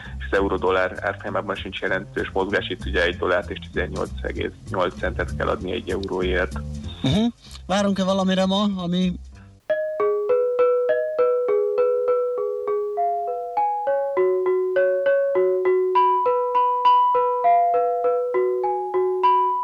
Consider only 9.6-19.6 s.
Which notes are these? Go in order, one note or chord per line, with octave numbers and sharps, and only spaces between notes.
D#5
G#4
B4
B4
D#5
B4
G#4
B4
B4
G#4
G#4
F5
B4
G#5
C#5
F#4
F#4
C#5
C#5
F#4
F#4
B5
B4
B5
B5
B4
F5
B4
B4
F#4
G#5
F#4
B5